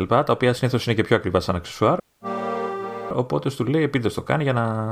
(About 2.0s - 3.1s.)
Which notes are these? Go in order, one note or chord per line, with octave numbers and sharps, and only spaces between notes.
A2 G3 A#3 G4
A2 G3 A#3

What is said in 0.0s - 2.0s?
Τα, τα οποία συνήθως είναι και πιο ακριβά σαν αξεσουάρ.